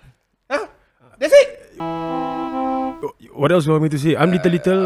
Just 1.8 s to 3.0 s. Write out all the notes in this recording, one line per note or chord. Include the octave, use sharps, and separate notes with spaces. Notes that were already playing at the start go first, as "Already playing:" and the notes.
Already playing: E3 E4
C4
C4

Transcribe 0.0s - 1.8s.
Huh? That's it.